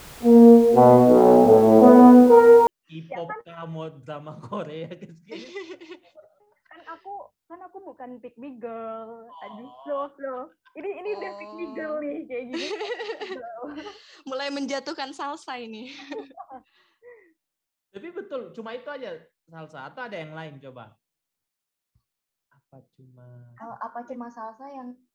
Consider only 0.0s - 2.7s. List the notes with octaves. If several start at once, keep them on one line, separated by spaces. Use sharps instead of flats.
A#3
B2
B1
A2
B3
A#4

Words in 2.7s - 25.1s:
K-pop ya, kan, mau drama Korea kan aku kan aku bukan pick me girl. Aduh, loh, loh. Ini ini udah pick me girl nih kayak gini. Mulai menjatuhkan salsa ini. Tapi betul, cuma itu aja salsa atau ada yang lain coba? Apa cuma Kalau apa cuma salsa yang